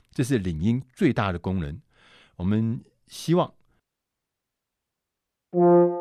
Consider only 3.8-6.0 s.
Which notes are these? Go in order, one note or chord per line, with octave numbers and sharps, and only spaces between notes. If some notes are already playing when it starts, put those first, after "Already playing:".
F3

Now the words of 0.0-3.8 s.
这是领英最大的功能。我们希望